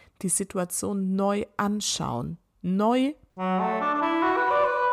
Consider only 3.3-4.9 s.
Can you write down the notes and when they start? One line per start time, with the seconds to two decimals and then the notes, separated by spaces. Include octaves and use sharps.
3.38 F#3
3.60 A3
3.81 D4
3.94 D4
4.02 E4
4.23 F#4
4.37 B4
4.51 D5
4.64 B4